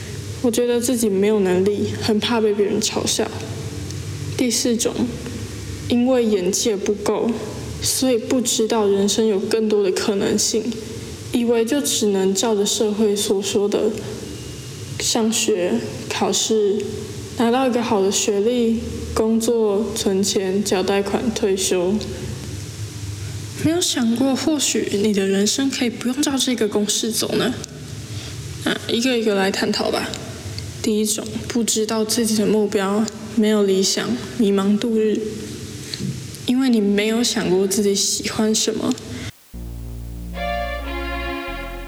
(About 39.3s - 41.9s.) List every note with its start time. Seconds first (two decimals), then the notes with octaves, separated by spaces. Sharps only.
39.54 A#1
40.35 C#5 D5 F5
40.81 C#4 F4
41.48 F1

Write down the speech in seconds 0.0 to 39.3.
我觉得自己没有能力，很怕被别人嘲笑。第四种，因为眼界不够，所以不知道人生有更多的可能性，以为就只能照着社会所说的上学、考试，拿到一个好的学历，工作、存钱、交贷款、退休。没有想过，或许你的人生可以不用照这个公式走呢？那，一个一个来探讨吧。第一种，不知道自己的目标。没有理想，迷茫度日，因为你没有想过自己喜欢什么，